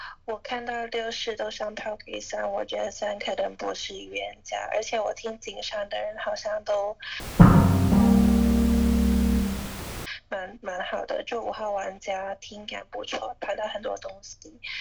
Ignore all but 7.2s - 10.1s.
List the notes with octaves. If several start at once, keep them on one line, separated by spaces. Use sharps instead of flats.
F#2 C3 F3 G3
C2 G3 A#3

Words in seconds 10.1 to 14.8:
蛮蛮好的，就五号玩家听感不错，拍到很多东西。